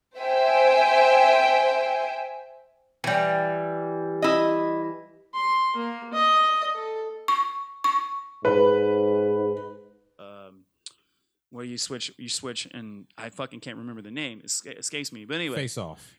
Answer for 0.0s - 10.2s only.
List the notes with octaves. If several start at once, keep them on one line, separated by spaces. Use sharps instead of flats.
C5 E5 G5 G#5
E3 G3
E4 D#5
C6
A#3
D#5
A4
C#6
C#6
G#2 B4